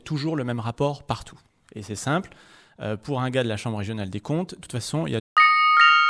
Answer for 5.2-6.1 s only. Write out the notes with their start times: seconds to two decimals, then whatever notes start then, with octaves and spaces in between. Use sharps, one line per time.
5.37 D#6 A#6 C#7
5.77 F6 A#6 F7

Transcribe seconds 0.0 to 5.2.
toujours le même rapport partout. Et c'est simple, pour un gars de la Chambre régionale des comptes, de toute façon, il y a